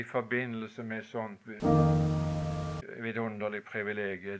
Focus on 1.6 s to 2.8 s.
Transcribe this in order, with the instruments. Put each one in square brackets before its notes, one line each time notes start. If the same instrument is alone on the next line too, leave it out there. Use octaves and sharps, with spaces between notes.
[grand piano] F2 D#3 A#3 D#4